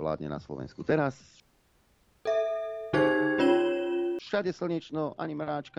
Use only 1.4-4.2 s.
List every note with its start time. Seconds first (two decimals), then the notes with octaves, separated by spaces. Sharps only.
2.25 A4 E5
2.93 D3 D#4 G4 G#4 C5 G#6
3.38 C#4 F4 C#5 E7 G7